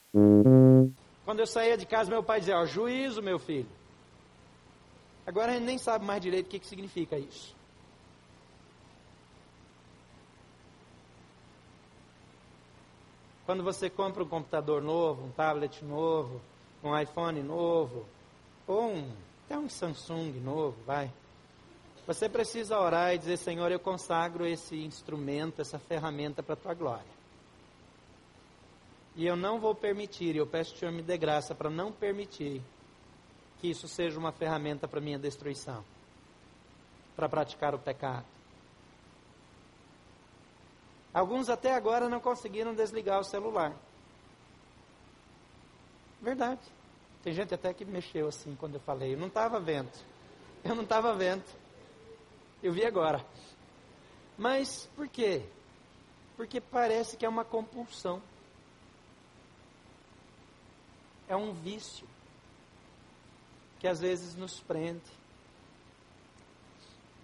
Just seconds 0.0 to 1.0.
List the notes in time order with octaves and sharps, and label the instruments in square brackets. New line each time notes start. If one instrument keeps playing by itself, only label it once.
[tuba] G#2
C3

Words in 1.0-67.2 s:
Quando eu saía de casa, meu pai dizia: Ó, juízo, meu filho. Agora a gente nem sabe mais direito o que, que significa isso. Quando você compra um computador novo, um tablet novo, um iPhone novo, ou um, até um Samsung novo, vai. Você precisa orar e dizer, Senhor, eu consagro esse instrumento, essa ferramenta para a tua glória. E eu não vou permitir, eu peço que o Senhor me dê graça para não permitir que isso seja uma ferramenta para minha destruição, para praticar o pecado. Alguns até agora não conseguiram desligar o celular. Verdade. Tem gente até que mexeu assim quando eu falei. Eu não estava vendo. Eu não estava vendo. Eu vi agora. Mas por quê? Porque parece que é uma compulsão. É um vício que às vezes nos prende.